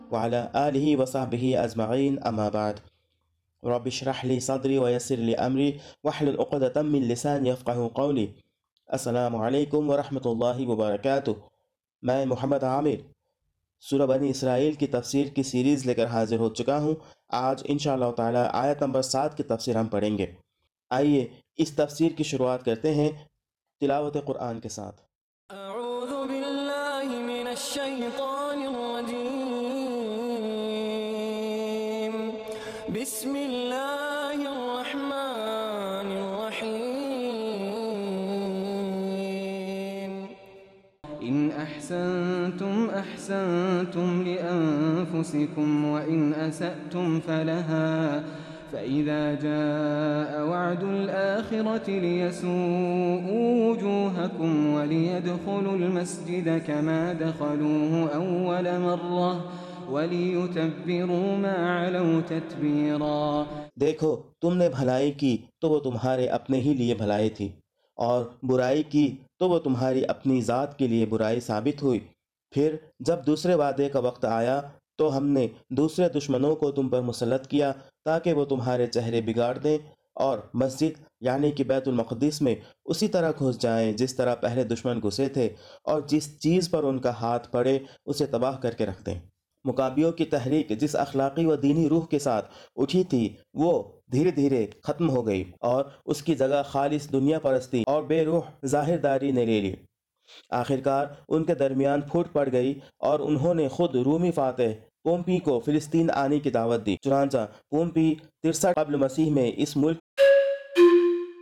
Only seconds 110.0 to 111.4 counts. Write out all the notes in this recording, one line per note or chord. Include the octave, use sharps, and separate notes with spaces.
C#5
F4